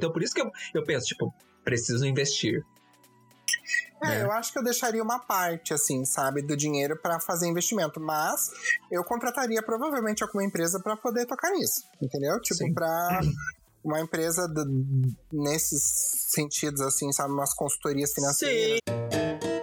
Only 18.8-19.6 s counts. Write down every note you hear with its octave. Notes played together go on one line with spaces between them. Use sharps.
A#2
E2 B2 D#3 A4 E5
E4 A#4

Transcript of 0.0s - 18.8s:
Então por isso que eu, eu penso, tipo, preciso investir. É, né? eu acho que eu deixaria uma parte, assim, sabe, do dinheiro pra fazer investimento. Mas eu contrataria provavelmente alguma empresa pra poder tocar nisso, entendeu? Tipo, pra uma empresa d- nesses sentidos, assim, sabe, umas consultorias financeiras.